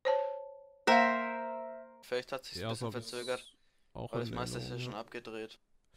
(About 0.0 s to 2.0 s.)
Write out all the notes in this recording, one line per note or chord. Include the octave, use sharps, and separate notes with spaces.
C5 C#5 A5
A#3 A#4 C5 E5 F5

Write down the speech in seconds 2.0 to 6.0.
Vielleicht hat sich ja, ein bisschen verzögert. Auch aber das meiste ist ja schon abgedreht.